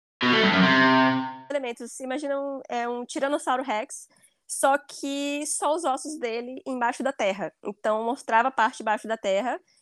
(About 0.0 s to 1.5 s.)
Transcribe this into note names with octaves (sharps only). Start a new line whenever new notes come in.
B2
A3
G2
F#2
C3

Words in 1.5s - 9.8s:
elementos. Imagina um, é um Tiranossauro Rex só que só os ossos dele embaixo da terra. Então mostrava a parte de baixo da terra